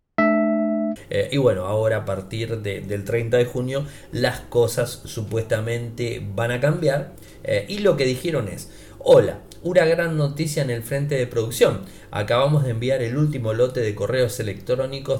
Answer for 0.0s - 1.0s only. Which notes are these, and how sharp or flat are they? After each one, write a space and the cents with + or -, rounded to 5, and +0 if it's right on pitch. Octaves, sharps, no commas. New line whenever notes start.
A3 -25 D4 +35 E5 +0